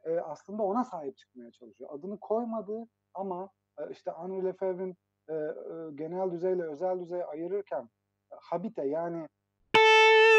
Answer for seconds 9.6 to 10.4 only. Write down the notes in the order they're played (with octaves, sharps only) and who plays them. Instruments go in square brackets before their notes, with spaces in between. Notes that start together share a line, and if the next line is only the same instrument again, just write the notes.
[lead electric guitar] A4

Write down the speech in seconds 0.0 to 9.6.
e, aslında ona sahip çıkmaya çalışıyor. Adını koymadığı ama e, işte Henri Lefebvre'in e, e, genel düzeyle özel düzey ayırırken e, habite yani